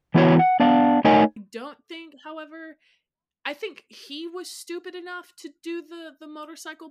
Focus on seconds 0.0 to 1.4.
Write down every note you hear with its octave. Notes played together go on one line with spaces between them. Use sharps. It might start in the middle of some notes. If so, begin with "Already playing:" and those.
E3 B3 E4 F#4 C#5
F#5
B3 D4 D5 F5
A3 D#4 A#4 C#5 D#5 G#5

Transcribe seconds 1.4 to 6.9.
don't think, however, I think he was stupid enough to do the the motorcycle